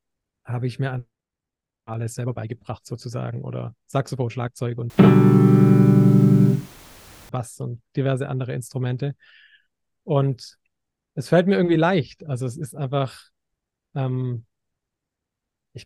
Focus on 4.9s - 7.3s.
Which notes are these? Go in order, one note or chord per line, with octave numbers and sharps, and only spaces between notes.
B2 D3 F#3 G3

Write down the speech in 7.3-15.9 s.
Bass und diverse andere Instrumente. Und es fällt mir irgendwie leicht. Also es ist einfach, ähm, ich